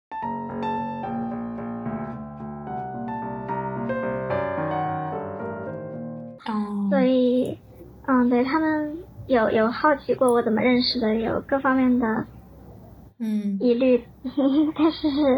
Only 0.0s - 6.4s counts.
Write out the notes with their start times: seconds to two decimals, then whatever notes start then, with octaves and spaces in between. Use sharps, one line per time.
0.12 A5
0.22 F#1 A#5
0.49 F#1
0.63 A5
0.77 F#1
1.03 A#1 G5
1.31 A#1
1.58 A#1
1.85 D2
2.13 D2
2.40 D2
2.67 C2 F#5
2.94 A#2
3.08 A5
3.22 C2
3.49 C2 A#5
3.76 A#2
3.89 C5
4.03 C2
4.30 F#2 D5
4.58 D#3
4.71 F#5
4.85 F#2
5.12 G2 A4
5.40 A1 A#4
5.66 D#3 C5
5.93 A#2